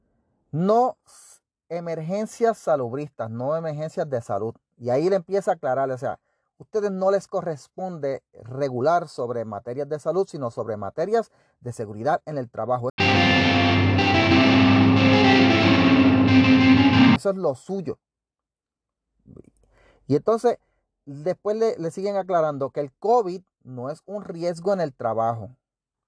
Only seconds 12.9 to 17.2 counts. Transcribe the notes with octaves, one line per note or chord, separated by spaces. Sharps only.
G2 F3 C4 G4
F4
G4
E4
G#2 G3 C4 E4
C4
G#4
G4
F4
E4
G#2 F3 C4 C#4
C4
C4
C4
C#4
C3 G3 A#3 C4